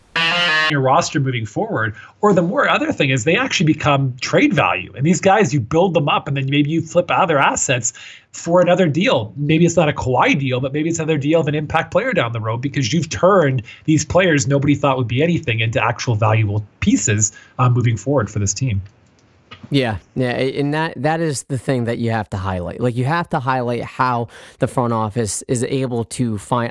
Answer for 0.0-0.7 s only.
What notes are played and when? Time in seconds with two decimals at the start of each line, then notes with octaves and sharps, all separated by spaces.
0.16 E3
0.32 F3
0.48 D#3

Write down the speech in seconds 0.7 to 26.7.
your roster moving forward, or the more other thing is they actually become trade value. And these guys, you build them up, and then maybe you flip out their assets for another deal. Maybe it's not a Kawhi deal, but maybe it's another deal of an impact player down the road because you've turned these players nobody thought would be anything into actual valuable pieces um, moving forward for this team. Yeah, yeah, and that that is the thing that you have to highlight. Like you have to highlight how the front office is able to find.